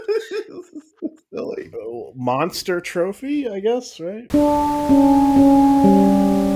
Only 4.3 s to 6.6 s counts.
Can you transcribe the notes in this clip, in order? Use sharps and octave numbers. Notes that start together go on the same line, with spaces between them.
D4
C#4
C#4
G3